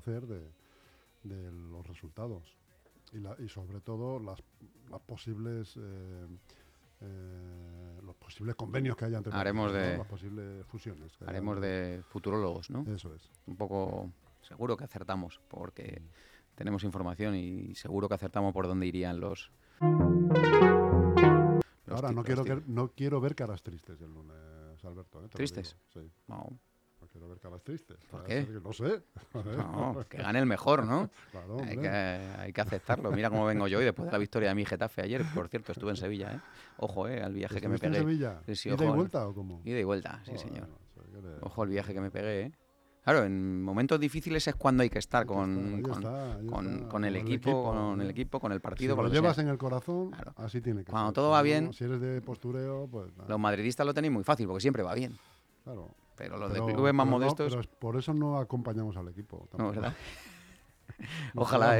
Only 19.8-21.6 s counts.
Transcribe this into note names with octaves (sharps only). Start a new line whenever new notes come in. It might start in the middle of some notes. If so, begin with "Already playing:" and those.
Already playing: D#3 F4
F2
D#3 B4
A#4
G#4
F#3 F#4
F2
F4
D#3 F#4